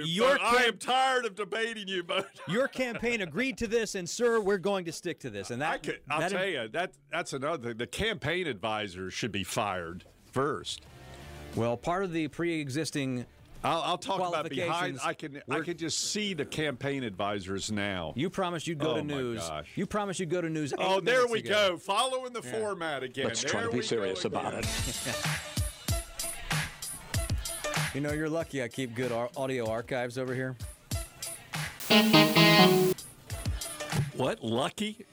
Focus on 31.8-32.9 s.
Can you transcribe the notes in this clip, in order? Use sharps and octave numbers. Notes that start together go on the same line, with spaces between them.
G#3 A3
D#3 G#3 D#4
E3 G#3 E4
F#3 F#4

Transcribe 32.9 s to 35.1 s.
What lucky?